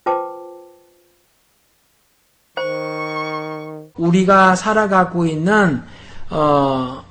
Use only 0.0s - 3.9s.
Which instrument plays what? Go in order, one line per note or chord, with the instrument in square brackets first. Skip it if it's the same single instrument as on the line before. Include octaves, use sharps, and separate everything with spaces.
[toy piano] F4 B4 C5 G5 A5 D6
[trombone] D#3 [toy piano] C5 [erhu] C#6